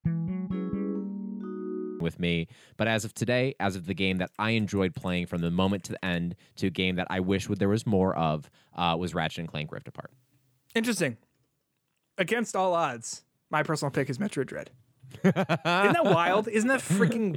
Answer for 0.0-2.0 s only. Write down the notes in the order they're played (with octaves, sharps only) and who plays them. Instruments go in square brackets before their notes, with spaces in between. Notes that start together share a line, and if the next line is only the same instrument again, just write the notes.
[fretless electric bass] E3 [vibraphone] G#3
[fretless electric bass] F#3
[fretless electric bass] F#3 [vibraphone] C#4 E4 G#4 B4
[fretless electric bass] G3
[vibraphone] A#3
D#4 F#4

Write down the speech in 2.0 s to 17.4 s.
with me. But as of today, as of the game that I enjoyed playing from the moment to the end to a game that I wish would, there was more of, uh, was Ratchet and Clank Rift Apart. Interesting. Against all odds, my personal pick is Metroid Dread. Isn't that wild? Isn't that freaking